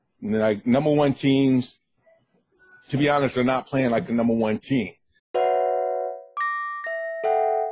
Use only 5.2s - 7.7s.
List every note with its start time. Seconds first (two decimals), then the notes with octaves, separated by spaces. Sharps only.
5.34 F#4 B4 C#5 E5 F#5
6.37 D6 A#6
6.84 E5 A#6
7.24 A4 E5 F#5 G5